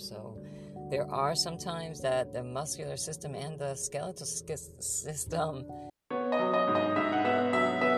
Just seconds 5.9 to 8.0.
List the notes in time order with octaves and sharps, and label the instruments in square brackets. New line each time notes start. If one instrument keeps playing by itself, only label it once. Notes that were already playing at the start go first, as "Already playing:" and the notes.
[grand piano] B3 C#5
D#5
F#3
D#5
G#2
D#5
G#2 E5
F#5
B3 E5
F#3 E5
B3 E5